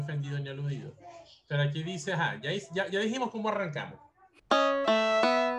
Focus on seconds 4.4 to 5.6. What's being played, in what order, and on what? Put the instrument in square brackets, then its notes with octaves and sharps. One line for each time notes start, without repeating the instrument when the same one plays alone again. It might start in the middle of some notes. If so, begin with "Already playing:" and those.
[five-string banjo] C#4 [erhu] D#5
[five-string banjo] A3 [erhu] E5
[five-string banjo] B3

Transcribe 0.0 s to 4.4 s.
ofendido ni aludido. Pero aquí dice, ajá, ya, ya, ya dijimos cómo arrancamos.